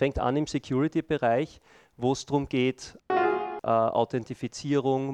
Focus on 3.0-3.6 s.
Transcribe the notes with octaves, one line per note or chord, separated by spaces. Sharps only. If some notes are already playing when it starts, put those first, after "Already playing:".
F#4
F4
G#4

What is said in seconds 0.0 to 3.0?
fängt an im Security-Bereich, wo es darum geht,